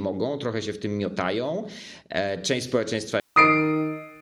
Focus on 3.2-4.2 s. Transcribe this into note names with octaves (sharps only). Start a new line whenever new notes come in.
D#3 D#6 C7 D7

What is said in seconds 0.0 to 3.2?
mogą, trochę się w tym miotają. E, część społeczeństwa